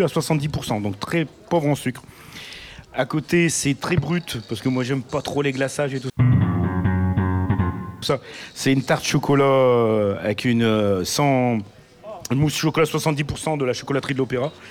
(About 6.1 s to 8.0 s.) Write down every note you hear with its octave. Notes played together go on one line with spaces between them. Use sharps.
B2 D3
F#2
F2 G#2
F#2
F#2
F#2
F#2
F2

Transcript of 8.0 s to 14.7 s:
ça. C'est une tarte chocolat euh, avec une euh, sans mousse chocolat 70% de la chocolaterie de l'Opéra,